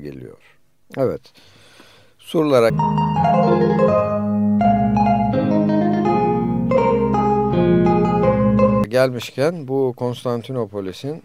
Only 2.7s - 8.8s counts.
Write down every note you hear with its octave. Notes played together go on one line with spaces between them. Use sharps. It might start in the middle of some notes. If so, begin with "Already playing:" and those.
Already playing: D#2 D#3 G#3
A#5
A#5
F2 D#3 G#3 G#5
F5
C5
A#4
F4
G#4
A#4
G#4
C5
G#2 G#3 D#5
C2 A#2 G#3 F5
G#5
F5
G#2 D#3 G#3 C4
D#4
D#4
F4
F4
C2 A#2 F3 G#4
C5
C2 C3 G#3 A#4
G#4
C2 A#2 F3 G#3
G#4
G#4
C2 A#2 G#3 C5
C5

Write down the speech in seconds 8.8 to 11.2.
gelmişken bu Konstantinopolis'in